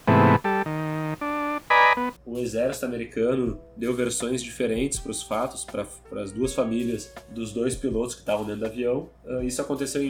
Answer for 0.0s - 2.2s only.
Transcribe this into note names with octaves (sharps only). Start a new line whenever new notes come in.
G#2 C3 E3 A3 B3
G3 A4
D#3
D4
B4 D5 D#5 G#5 A#5 B5
B3